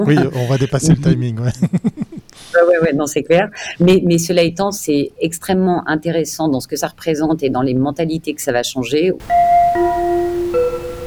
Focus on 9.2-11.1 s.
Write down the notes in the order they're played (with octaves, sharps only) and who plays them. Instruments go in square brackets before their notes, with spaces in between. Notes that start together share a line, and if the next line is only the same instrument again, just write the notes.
[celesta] F5
F4
B4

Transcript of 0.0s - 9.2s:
Oui, on va dépasser le timing. Ouais. ouais, non, c'est clair. Mais, mais cela étant, c'est extrêmement intéressant dans ce que ça représente et dans les mentalités que ça va changer.